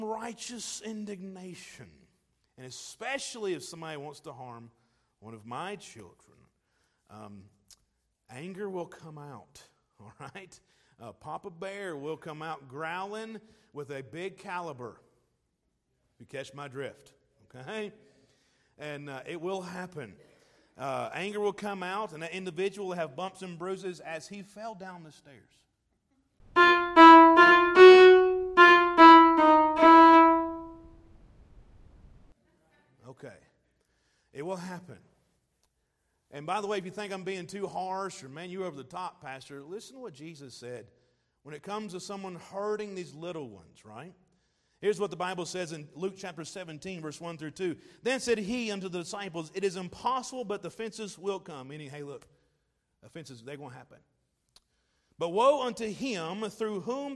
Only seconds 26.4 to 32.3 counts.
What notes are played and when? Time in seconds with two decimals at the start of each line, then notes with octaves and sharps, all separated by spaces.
26.57 F4
26.97 E4
27.37 F4
27.76 F#4
28.58 F4
28.98 E4
29.38 D#4
29.78 E4